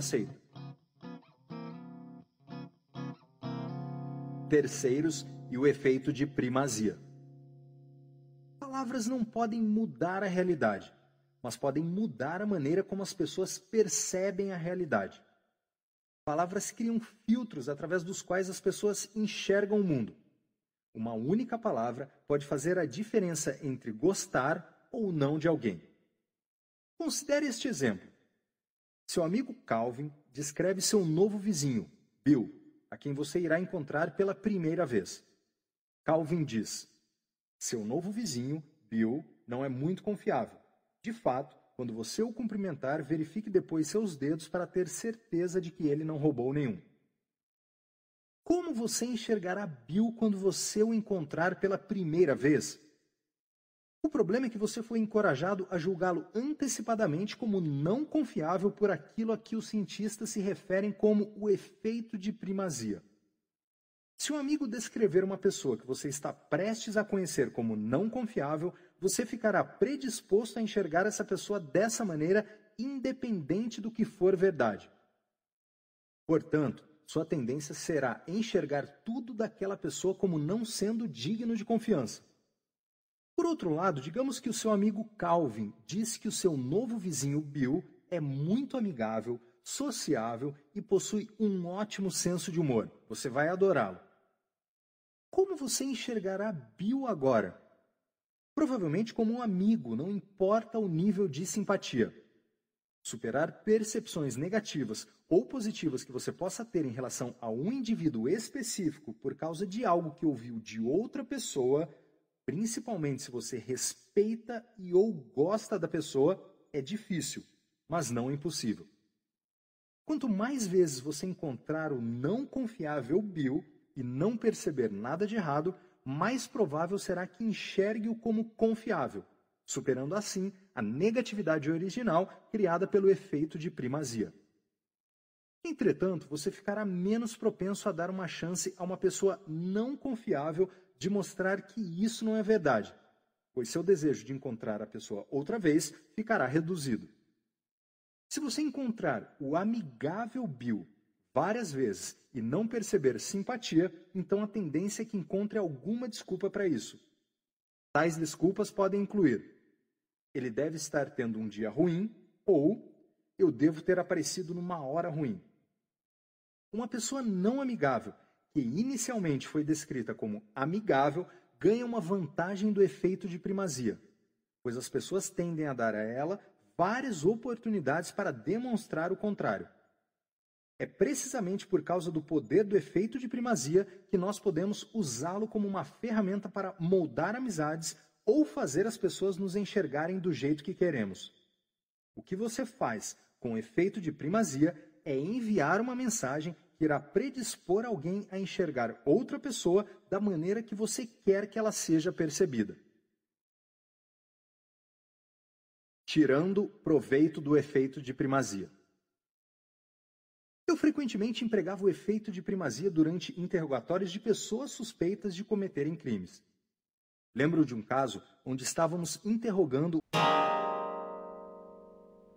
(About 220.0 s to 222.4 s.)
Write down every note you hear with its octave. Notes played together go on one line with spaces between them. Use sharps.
F#3 G#3 A#3 C4 D4 G4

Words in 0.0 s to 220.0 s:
aceita. Terceiros e o efeito de primazia. Palavras não podem mudar a realidade, mas podem mudar a maneira como as pessoas percebem a realidade. Palavras criam filtros através dos quais as pessoas enxergam o mundo. Uma única palavra pode fazer a diferença entre gostar ou não de alguém. Considere este exemplo. Seu amigo Calvin descreve seu novo vizinho, Bill, a quem você irá encontrar pela primeira vez. Calvin diz: Seu novo vizinho, Bill, não é muito confiável. De fato, quando você o cumprimentar, verifique depois seus dedos para ter certeza de que ele não roubou nenhum. Como você enxergará Bill quando você o encontrar pela primeira vez? O problema é que você foi encorajado a julgá-lo antecipadamente como não confiável por aquilo a que os cientistas se referem como o efeito de primazia. Se um amigo descrever uma pessoa que você está prestes a conhecer como não confiável, você ficará predisposto a enxergar essa pessoa dessa maneira, independente do que for verdade. Portanto, sua tendência será enxergar tudo daquela pessoa como não sendo digno de confiança. Por outro lado, digamos que o seu amigo Calvin disse que o seu novo vizinho Bill é muito amigável, sociável e possui um ótimo senso de humor. Você vai adorá-lo. Como você enxergará Bill agora? Provavelmente como um amigo, não importa o nível de simpatia. Superar percepções negativas ou positivas que você possa ter em relação a um indivíduo específico por causa de algo que ouviu de outra pessoa, principalmente se você respeita e ou gosta da pessoa, é difícil, mas não impossível. Quanto mais vezes você encontrar o não confiável Bill e não perceber nada de errado, mais provável será que enxergue-o como confiável superando assim a negatividade original criada pelo efeito de primazia. Entretanto, você ficará menos propenso a dar uma chance a uma pessoa não confiável de mostrar que isso não é verdade, pois seu desejo de encontrar a pessoa outra vez ficará reduzido. Se você encontrar o amigável Bill várias vezes e não perceber simpatia, então a tendência é que encontre alguma desculpa para isso. Tais desculpas podem incluir ele deve estar tendo um dia ruim ou eu devo ter aparecido numa hora ruim. Uma pessoa não amigável, que inicialmente foi descrita como amigável, ganha uma vantagem do efeito de primazia, pois as pessoas tendem a dar a ela várias oportunidades para demonstrar o contrário. É precisamente por causa do poder do efeito de primazia que nós podemos usá-lo como uma ferramenta para moldar amizades ou fazer as pessoas nos enxergarem do jeito que queremos. O que você faz com o efeito de primazia é enviar uma mensagem que irá predispor alguém a enxergar outra pessoa da maneira que você quer que ela seja percebida. Tirando proveito do efeito de primazia. Eu frequentemente empregava o efeito de primazia durante interrogatórios de pessoas suspeitas de cometerem crimes. Lembro de um caso onde estávamos interrogando